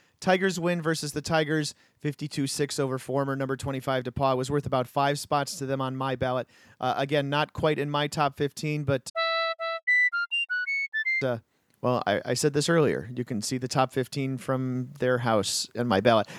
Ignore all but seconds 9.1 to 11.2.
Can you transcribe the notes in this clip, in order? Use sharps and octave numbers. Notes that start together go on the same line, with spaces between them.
E5
E5
B6
F6
F7
F#6
C#7
A6
C7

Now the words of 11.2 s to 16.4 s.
Uh, well, I, I, said this earlier. You can see the top 15 from their house in my ballot.